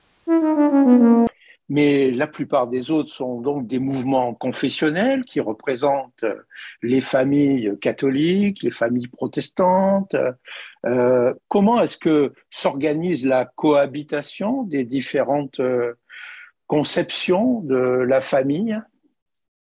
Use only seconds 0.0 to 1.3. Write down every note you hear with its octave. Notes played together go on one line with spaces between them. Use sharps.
E4
D#4
D4
C#4
B3
A#3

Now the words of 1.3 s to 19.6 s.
mais la plupart des autres sont donc des mouvements confessionnels qui représentent les familles catholiques, les familles protestantes. Euh, comment est-ce que s'organise la cohabitation des différentes euh, conceptions de la famille?